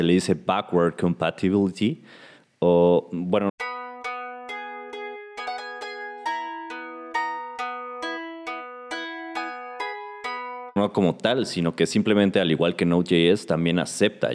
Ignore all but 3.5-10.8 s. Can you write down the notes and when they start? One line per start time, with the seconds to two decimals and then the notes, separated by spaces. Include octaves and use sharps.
3.60 B3 B5
4.04 B3
4.49 G#4
4.93 G#4
5.37 B3 G#5
5.47 F#5
5.58 G#5
5.81 G#4 G#5
6.26 E4 A#5
6.70 B3
7.14 B3 A#5
7.59 B3
8.02 E4
8.47 B3
8.91 E4 F#5
9.35 B3 G#5
9.80 G#4 B5
10.24 B3 B5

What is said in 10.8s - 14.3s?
no como tal, sino que simplemente al igual que Node.js también acepta